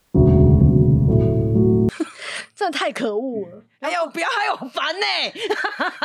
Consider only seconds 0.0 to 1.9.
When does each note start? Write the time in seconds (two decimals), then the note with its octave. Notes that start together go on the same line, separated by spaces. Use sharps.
0.14 E1 D2 C#3 F#3
0.61 E1 D2 C#3 F#3
1.08 A2 F#3 A3
1.55 A2 F#3 A3